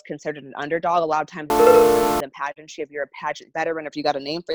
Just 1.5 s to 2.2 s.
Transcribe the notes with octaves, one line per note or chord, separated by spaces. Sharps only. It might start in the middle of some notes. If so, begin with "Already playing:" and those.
Already playing: A3 D4 F4 A4
A#4
B4
A#4